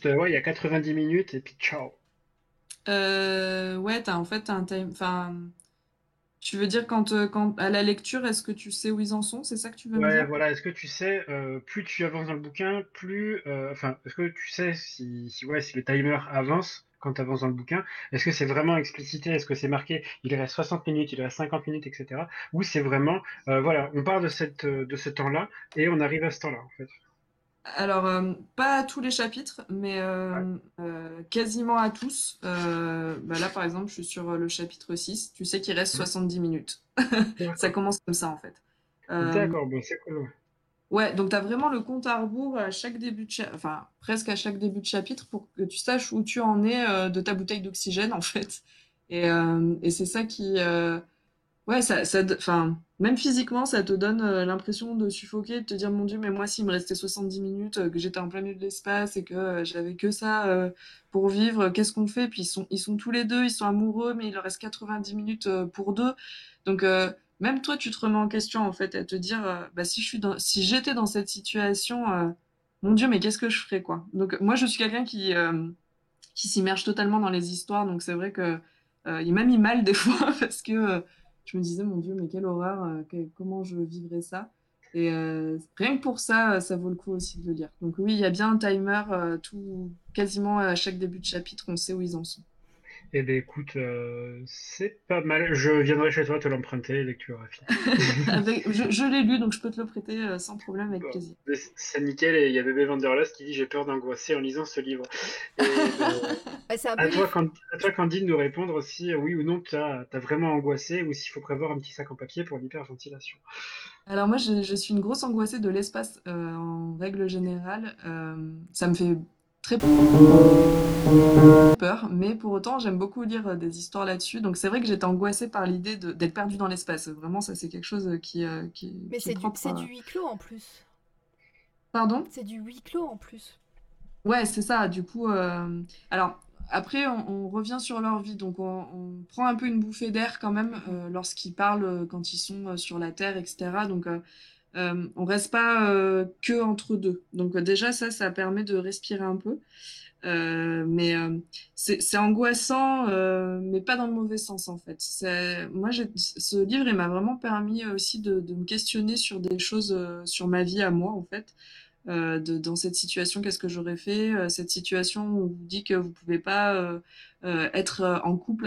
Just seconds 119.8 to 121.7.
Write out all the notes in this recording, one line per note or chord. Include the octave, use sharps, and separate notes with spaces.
D3
D3
D#3
E3
D#3
D#3